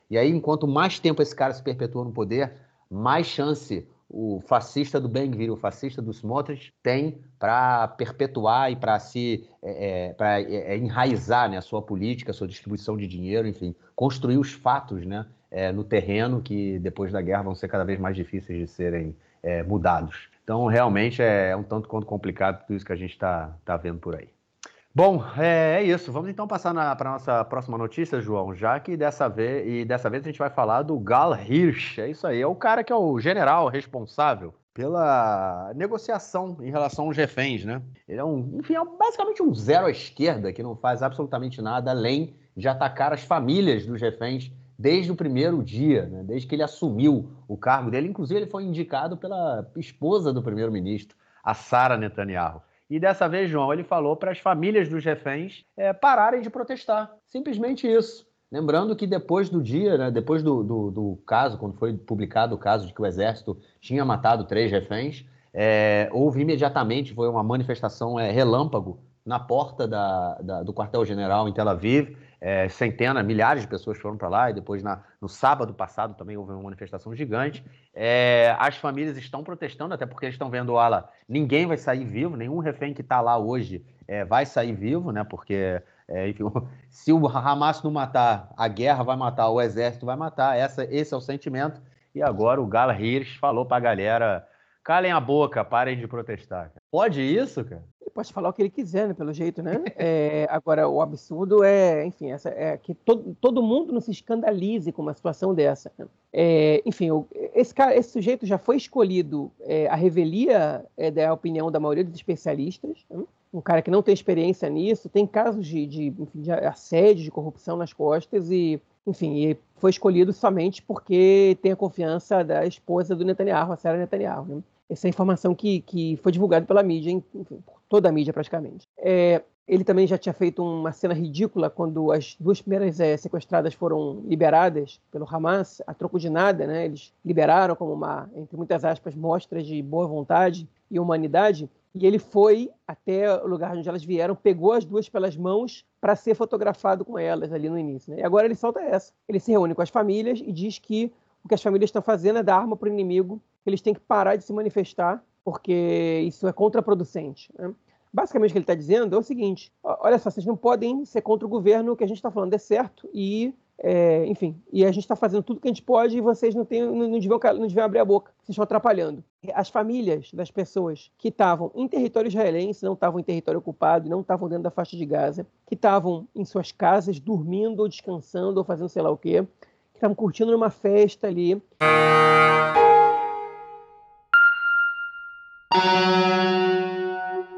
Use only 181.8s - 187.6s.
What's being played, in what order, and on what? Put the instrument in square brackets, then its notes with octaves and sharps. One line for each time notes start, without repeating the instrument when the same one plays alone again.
[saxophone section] A#2 D#3
[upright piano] G#4 A#4 G#5
[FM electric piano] F6
[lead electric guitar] F#4 A#5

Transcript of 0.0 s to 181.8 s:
E aí, enquanto mais tempo esse cara se perpetua no poder, mais chance o fascista do Ben-Gvir, o fascista do Smotrich, tem para perpetuar e para se é, é para é, é, enraizar né, a sua política, a sua distribuição de dinheiro, enfim, construir os fatos né, é, no terreno que depois da guerra vão ser cada vez mais difíceis de serem é, mudados. Então, realmente é um tanto quanto complicado tudo isso que a gente está tá vendo por aí. Bom, é, é, isso. Vamos então passar para a nossa próxima notícia, João, já que dessa vez, e dessa vez a gente vai falar do Gal Hirsch. É isso aí, é o cara que é o general responsável pela negociação em relação aos reféns, né? Ele é um, enfim, é basicamente um zero à esquerda que não faz absolutamente nada além de atacar as famílias dos reféns desde o primeiro dia, né? desde que ele assumiu o cargo dele. Inclusive, ele foi indicado pela esposa do primeiro-ministro, a Sara Netanyahu. E dessa vez, João, ele falou para as famílias dos reféns é, pararem de protestar. Simplesmente isso. Lembrando que depois do dia, né, depois do, do, do, caso, quando foi publicado o caso de que o exército tinha matado três reféns, é, houve imediatamente, foi uma manifestação é, relâmpago na porta da, da, do quartel-general em Tel Aviv, é, centenas, milhares de pessoas foram para lá, e depois na, no sábado passado também houve uma manifestação gigante. É, as famílias estão protestando, até porque eles estão vendo, ala, ninguém vai sair vivo, nenhum refém que está lá hoje é, vai sair vivo, né? Porque, é, enfim, se o Hamas não matar, a guerra vai matar, o exército vai matar, essa, esse é o sentimento. E agora o Gala Hirsch falou para a galera calem a boca, parem de protestar. Pode isso, cara? Pode falar o que ele quiser, né, pelo jeito, né? É, agora, o absurdo é, enfim, essa, é que todo, todo mundo não se escandalize com uma situação dessa. É, enfim, esse, cara, esse sujeito já foi escolhido é, a revelia é, da opinião da maioria dos especialistas. Né? Um cara que não tem experiência nisso, tem casos de, de, enfim, de assédio, de corrupção nas costas e enfim, foi escolhido somente porque tem a confiança da esposa do Netanyahu, a Sarah Netanyahu. Né? Essa informação que, que foi divulgada pela mídia, por toda a mídia praticamente. É, ele também já tinha feito uma cena ridícula quando as duas primeiras é, sequestradas foram liberadas pelo Hamas, a troco de nada, né? Eles liberaram como uma, entre muitas aspas, mostra de boa vontade e humanidade. E ele foi até o lugar onde elas vieram, pegou as duas pelas mãos para ser fotografado com elas ali no início. Né? E agora ele solta essa. Ele se reúne com as famílias e diz que o que as famílias estão fazendo é dar arma para o inimigo, eles têm que parar de se manifestar, porque isso é contraproducente. Né? Basicamente o que ele está dizendo é o seguinte: olha só, vocês não podem ser contra o governo, o que a gente está falando é certo, e é, enfim, e a gente está fazendo tudo que a gente pode e vocês não, tem, não, não, deviam, não deviam abrir a boca, vocês estão atrapalhando. As famílias das pessoas que estavam em território israelense, não estavam em território ocupado, não estavam dentro da faixa de Gaza, que estavam em suas casas dormindo ou descansando ou fazendo sei lá o quê, que estavam curtindo numa festa ali,